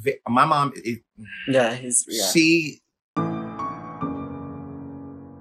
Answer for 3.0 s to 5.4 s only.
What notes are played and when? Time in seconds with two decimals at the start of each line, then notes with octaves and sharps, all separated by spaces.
3.17 A1 A2 E3 D6
3.59 C#6
4.01 F#1 E2 C#3 D6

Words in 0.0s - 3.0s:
ve- My mom. Is, yeah, he's yeah. She.